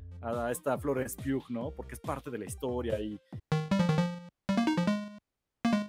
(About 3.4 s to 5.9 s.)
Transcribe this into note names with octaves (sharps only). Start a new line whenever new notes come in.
D#3
G3
F3
D#3
F3
G3
A#3
D#4
F3
G#3
A#3
G#3